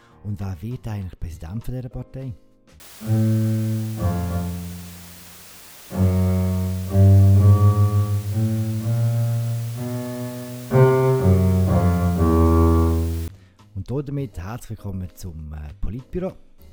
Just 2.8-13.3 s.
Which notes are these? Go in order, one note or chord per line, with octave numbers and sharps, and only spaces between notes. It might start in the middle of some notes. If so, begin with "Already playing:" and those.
A2
F2
F#2
G2
G#2
A2
A#2
B2
C3
F#2
F2
E2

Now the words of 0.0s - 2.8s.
Und wer wird eigentlich Präsident von dieser Partei?